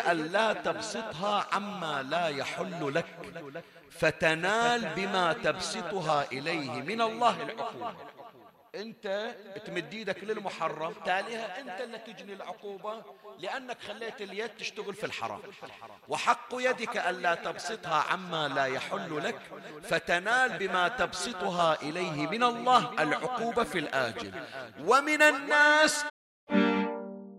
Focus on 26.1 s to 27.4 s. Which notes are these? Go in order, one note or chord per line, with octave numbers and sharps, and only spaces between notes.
G3 A#3 D4